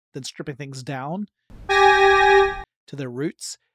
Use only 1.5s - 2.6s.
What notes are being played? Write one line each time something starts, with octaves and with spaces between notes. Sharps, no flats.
G4 G#5 A#6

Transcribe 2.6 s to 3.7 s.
to their roots.